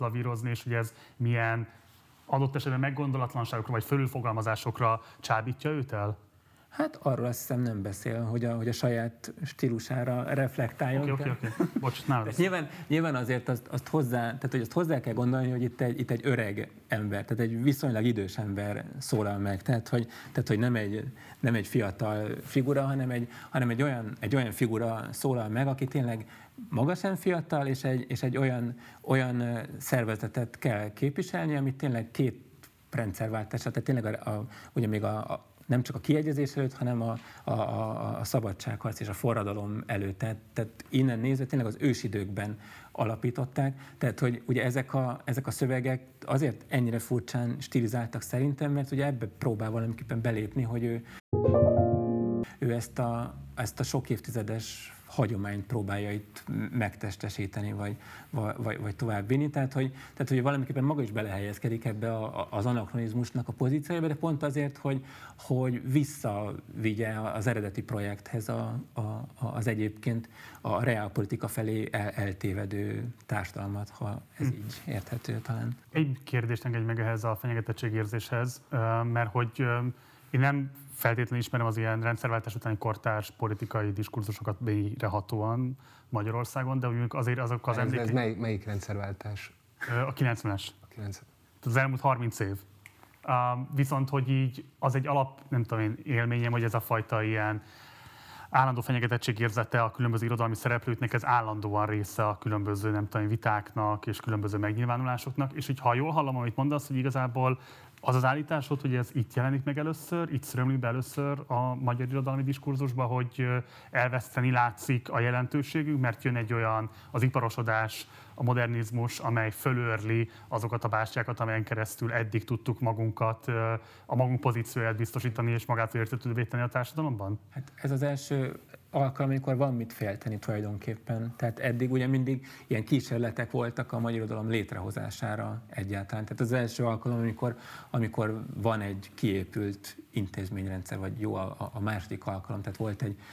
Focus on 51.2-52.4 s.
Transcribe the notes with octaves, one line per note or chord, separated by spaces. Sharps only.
A#2 G#4
C5
A#2
D5
A#2 D#5
A#2 F5
A#2
A#3
G3